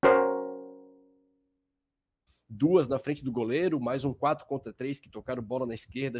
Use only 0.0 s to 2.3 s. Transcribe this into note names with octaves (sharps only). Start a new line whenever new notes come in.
C#4 F#4 A#4 C5